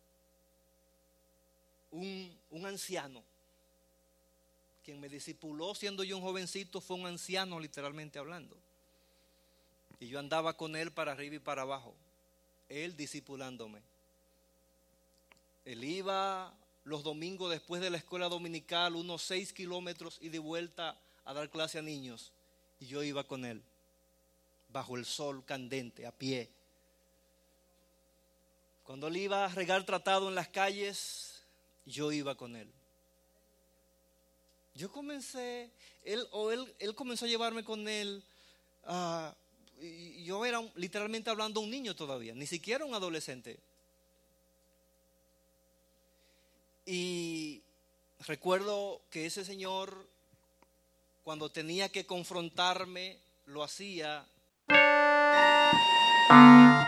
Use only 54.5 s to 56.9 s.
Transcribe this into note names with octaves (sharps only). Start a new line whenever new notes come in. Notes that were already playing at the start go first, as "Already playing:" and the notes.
D4 C5 C#5
A#5
D3 B3 F5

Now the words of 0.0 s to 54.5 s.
un, un anciano, quien me discipuló siendo yo un jovencito, fue un anciano literalmente hablando. Y yo andaba con él para arriba y para abajo, él discipulándome. Él iba los domingos después de la escuela dominical, unos seis kilómetros y de vuelta a dar clase a niños. Y yo iba con él, bajo el sol candente, a pie. Cuando él iba a regar tratado en las calles, yo iba con él. Yo comencé, él, o él, él comenzó a llevarme con él. Uh, yo era literalmente hablando un niño todavía, ni siquiera un adolescente. Y recuerdo que ese señor, cuando tenía que confrontarme, lo hacía